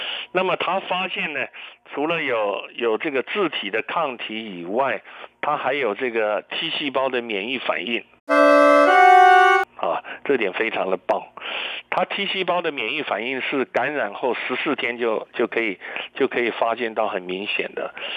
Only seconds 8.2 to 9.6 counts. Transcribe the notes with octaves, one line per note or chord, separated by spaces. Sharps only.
D4 C5 E5
F#4 G4 F#5